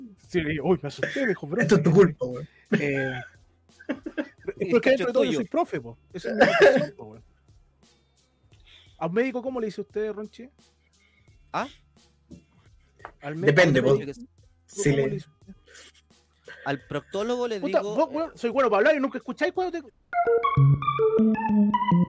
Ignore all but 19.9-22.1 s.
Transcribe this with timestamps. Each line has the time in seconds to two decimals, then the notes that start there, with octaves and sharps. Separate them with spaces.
20.13 F5
20.27 A#4
20.43 C#6
20.57 C#3
20.82 D6
20.99 A4
21.19 A3
21.35 A5
21.49 G#3
21.74 B5
21.92 F3